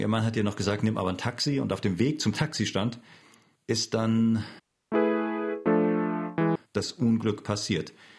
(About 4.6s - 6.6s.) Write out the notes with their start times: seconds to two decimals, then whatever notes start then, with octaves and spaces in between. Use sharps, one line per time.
4.92 A3 E4 G#4 B4
5.66 F3 A3 D4 A4
6.38 E3 G#3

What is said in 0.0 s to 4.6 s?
Ihr Mann hat ihr noch gesagt, nimm aber ein Taxi. Und auf dem Weg zum Taxistand ist dann